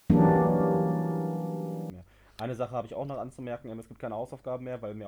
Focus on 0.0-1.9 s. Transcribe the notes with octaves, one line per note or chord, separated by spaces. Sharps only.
E3 F#3 G3 A#3 C#4 D4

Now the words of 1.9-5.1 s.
mehr. Eine Sache habe ich auch noch anzumerken, ähm, es gibt keine Hausaufgaben mehr, weil mir